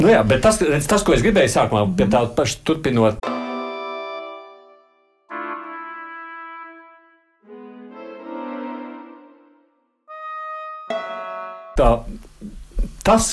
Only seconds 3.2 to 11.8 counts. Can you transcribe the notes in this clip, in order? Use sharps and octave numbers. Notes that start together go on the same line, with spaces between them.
B3 E4 G4 C5 D5 F#5 G5
A3 D4 E4 F4
E4
G#3 B3
C#4 E4 A4 C5
B3 C#4 D4 E4 A#4 C5
D#5
F#3 E5